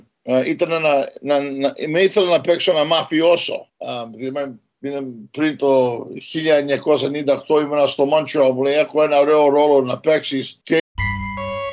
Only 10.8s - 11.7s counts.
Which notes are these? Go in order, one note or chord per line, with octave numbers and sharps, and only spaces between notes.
G2 B5 B6 C7
C#5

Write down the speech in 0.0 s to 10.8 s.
ήταν να, να, να, με ήθελε να παίξω ένα μαφιόσο. Δηλαδή, πριν το 1998 ήμουν στο Montreal που λέει έχω ένα ωραίο ρόλο να παίξεις και